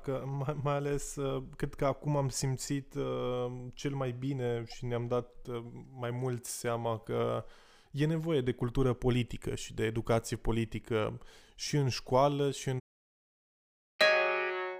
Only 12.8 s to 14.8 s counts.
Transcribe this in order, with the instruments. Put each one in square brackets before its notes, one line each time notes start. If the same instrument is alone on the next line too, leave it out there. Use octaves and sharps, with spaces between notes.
[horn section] F#3 [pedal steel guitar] G4 G#4 [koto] C#5 G#5 [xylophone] D#5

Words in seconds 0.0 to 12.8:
că mai, mai ales uh, cred că acum am simțit uh, cel mai bine și ne-am dat uh, mai mult seama că e nevoie de cultură politică și de educație politică și în școală și în